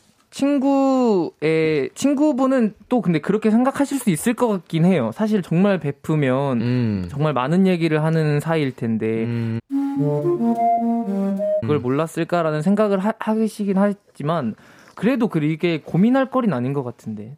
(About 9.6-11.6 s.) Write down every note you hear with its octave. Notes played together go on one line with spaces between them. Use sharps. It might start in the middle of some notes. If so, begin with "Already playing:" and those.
C#4
D3
F4
A#3
F5
A#3
G3
D#5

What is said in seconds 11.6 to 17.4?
그걸 몰랐을까라는 생각을 하, 하시긴 하지만, 그래도 그게 고민할 거리는 아닌 것 같은데.